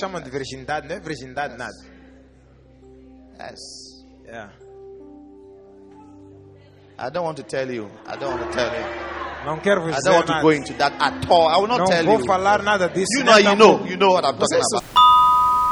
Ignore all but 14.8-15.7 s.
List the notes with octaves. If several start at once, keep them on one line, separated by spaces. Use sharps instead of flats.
B5 D#6